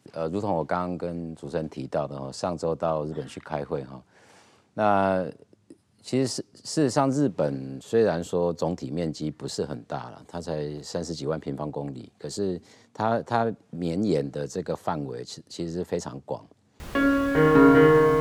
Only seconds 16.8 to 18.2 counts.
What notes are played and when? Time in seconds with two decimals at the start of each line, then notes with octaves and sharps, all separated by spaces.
16.95 C#4
17.35 D#3
17.55 C#3
17.75 D#3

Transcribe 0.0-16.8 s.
呃，如同我刚刚跟主持人提到的，上周到日本去开会哈，那其实事事实上，日本虽然说总体面积不是很大了，它才三十几万平方公里，可是它它绵延的这个范围其其实是非常广，